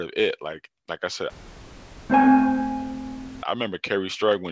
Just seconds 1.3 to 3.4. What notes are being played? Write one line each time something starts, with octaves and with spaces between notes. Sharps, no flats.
A3 C4 C5 G#5